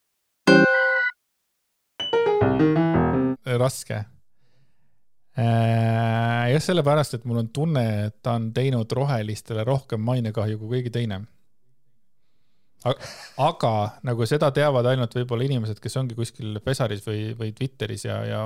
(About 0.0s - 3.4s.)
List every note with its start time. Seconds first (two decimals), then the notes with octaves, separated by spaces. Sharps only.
0.47 E3 G3 C#4 C5 G5 F#6
0.73 B5
2.00 F#7
2.13 A#4
2.26 G#4
2.41 C2
2.59 D#3
2.76 E3
2.94 E1
3.13 C3